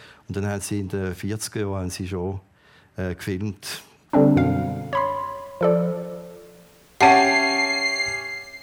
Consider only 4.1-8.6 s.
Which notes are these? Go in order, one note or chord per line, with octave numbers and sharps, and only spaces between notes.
D3 G3 C4 D4
F#2 B2 F5
C#5 B5 C6
F3 A4 D5
C#4 G4 E5 F#5 A5 C7 D#7